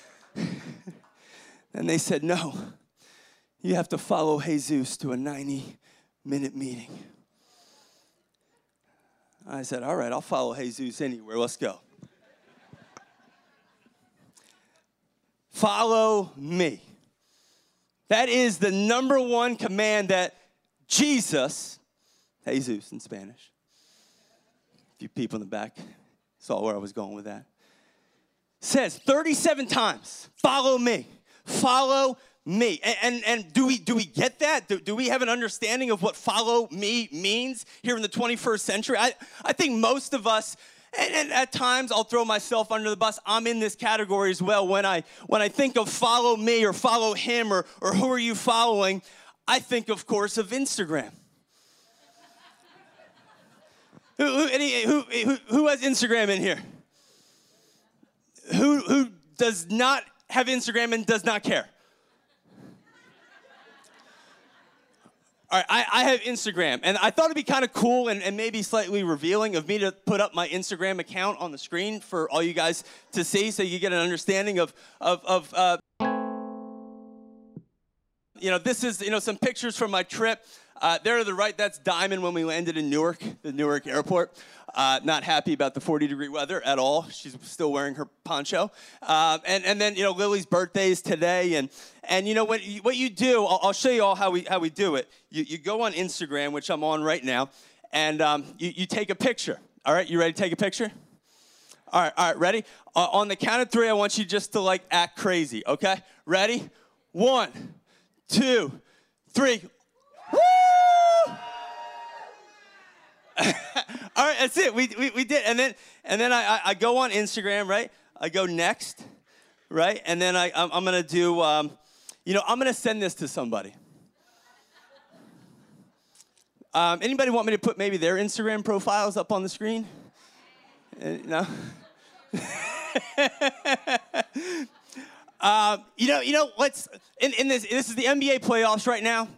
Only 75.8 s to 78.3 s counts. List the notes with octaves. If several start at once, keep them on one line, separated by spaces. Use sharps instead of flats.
A3 C4 B4 G#5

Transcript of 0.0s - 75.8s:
and they said, No, you have to follow Jesus to a 90 minute meeting. I said, All right, I'll follow Jesus anywhere. Let's go. follow me. That is the number one command that Jesus, Jesus in Spanish, a few people in the back saw where I was going with that, says 37 times, follow me, follow me. And, and, and, do, we, do we get that? Do, do we have an understanding of what follow me means here in the 21st century? I, I think most of us and, and, at times I'll throw myself under the bus. I'm in this category as well. When I when I think of follow me or follow him or or who are you following, I think of course of Instagram. who, who, any, who, who, who has Instagram in here? Who who does not have Instagram and does not care? All right, I, I, have Instagram, and I thought it'd be kind of cool and, and, maybe slightly revealing of me to put up my Instagram account on the screen for all you guys to see, so you get an understanding of, of, of uh,